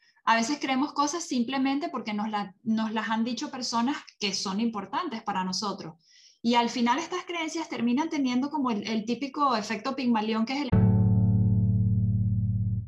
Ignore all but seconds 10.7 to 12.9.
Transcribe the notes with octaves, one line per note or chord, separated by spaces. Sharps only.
F#1 A2 F#3 A3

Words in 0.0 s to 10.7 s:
A veces creemos cosas simplemente porque nos, nos las han dicho personas que son importantes para nosotros. Y al final estas creencias terminan teniendo como el, típico efecto Pigmalión, que es el